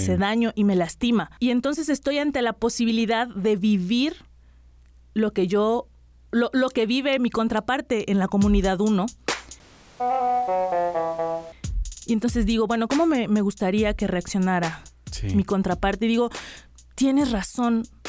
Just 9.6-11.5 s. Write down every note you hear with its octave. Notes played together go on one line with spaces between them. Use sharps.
B3
C4
B3
F#3
F3
E3
E3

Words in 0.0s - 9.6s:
hace daño y me lastima. Y entonces estoy ante la posibilidad de vivir lo que yo, lo, lo que vive mi contraparte en la comunidad 1.